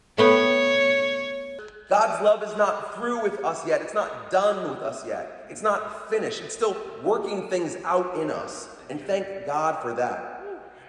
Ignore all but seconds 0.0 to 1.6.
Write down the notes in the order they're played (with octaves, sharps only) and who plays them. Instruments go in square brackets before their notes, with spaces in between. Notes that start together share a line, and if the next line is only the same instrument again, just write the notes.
[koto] A3 B3 G5 [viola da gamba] C#5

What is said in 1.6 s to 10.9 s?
God's love is not through with us yet. It's not done with us yet. It's not finished. It's still working things out in us. And thank God for that.